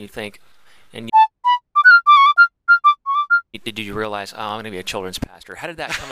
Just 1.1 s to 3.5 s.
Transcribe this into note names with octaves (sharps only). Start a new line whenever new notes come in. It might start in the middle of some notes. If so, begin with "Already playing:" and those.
A5
B5
D6
F#6
F6
D6
C#6
D6
F6
F6
D6
C#6
D6
F6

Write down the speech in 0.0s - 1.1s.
you think, and